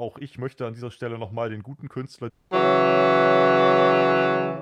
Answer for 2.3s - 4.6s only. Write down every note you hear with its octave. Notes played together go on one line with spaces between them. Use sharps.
C#3 E3 F#3